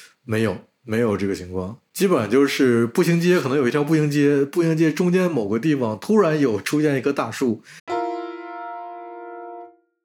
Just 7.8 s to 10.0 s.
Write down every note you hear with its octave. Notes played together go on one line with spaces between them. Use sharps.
E4 F4 A#4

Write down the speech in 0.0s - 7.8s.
没有没有这个情况。基本上就是步行街，可能有一条步行街，步行街中间某个地方突然有出现一棵大树，